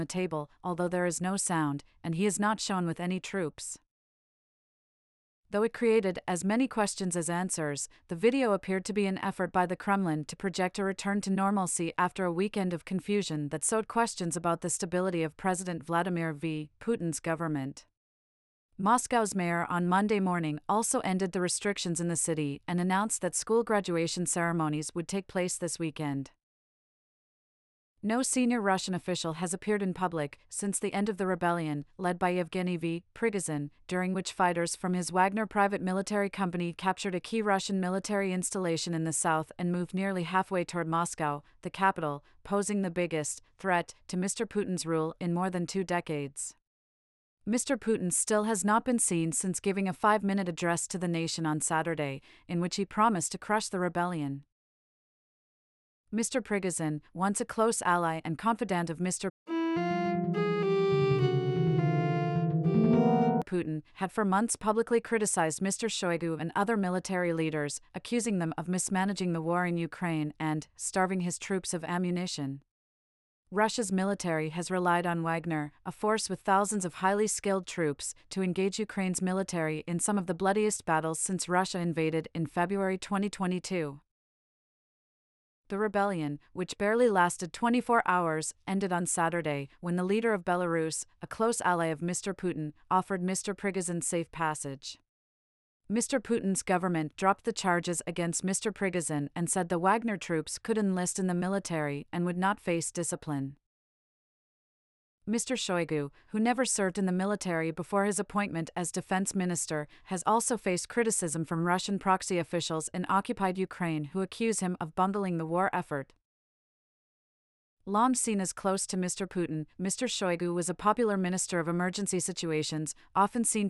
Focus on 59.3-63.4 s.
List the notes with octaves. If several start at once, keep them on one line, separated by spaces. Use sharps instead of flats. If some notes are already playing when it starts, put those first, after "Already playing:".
E4
F3 F4
G3
G3
F3
E3
G#4
G4
D3
C#3
C3
C#3 F#4
E3
D#3
D3 F4
E3
D#3
F3 G4
A3
A#3
B3 A#4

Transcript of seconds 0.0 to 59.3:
a table, although there is no sound, and he is not shown with any troops. Though it created as many questions as answers, the video appeared to be an effort by the Kremlin to project a return to normalcy after a weekend of confusion that sowed questions about the stability of President Vladimir V. Putin's government. Moscow's mayor on Monday morning also ended the restrictions in the city and announced that school graduation ceremonies would take place this weekend. No senior Russian official has appeared in public since the end of the rebellion, led by Yevgeny V. Prigozhin, during which fighters from his Wagner private military company captured a key Russian military installation in the south and moved nearly halfway toward Moscow, the capital, posing the biggest threat to Mr. Putin's rule in more than two decades. Mr. Putin still has not been seen since giving a five minute address to the nation on Saturday, in which he promised to crush the rebellion. Mr. Prigozhin, once a close ally and confidant of Mr.